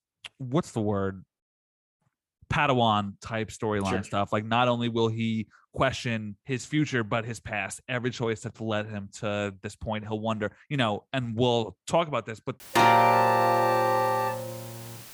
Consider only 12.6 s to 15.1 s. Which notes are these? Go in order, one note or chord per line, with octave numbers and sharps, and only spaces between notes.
A#2 F#3 F4 G4 C5 D5 A5 A#5